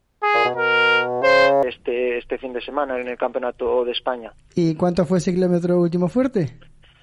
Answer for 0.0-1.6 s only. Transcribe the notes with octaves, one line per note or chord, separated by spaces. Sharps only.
G#4
A#2
B2
B2 A#4
C#3 C5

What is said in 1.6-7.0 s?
este este fin de semana en el campeonato de España ¿Y cuánto fue ese kilómetro último fuerte?